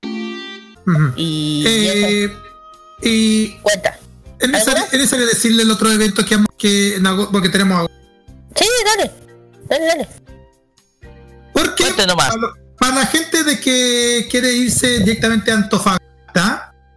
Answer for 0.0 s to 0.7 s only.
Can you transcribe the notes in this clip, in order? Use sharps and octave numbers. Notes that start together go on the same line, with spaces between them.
A3 C#4 F4 G4